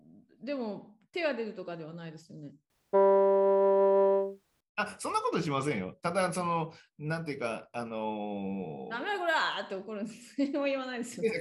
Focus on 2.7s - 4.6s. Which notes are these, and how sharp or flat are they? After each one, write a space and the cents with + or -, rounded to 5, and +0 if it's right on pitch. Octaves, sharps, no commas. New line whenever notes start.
G3 +0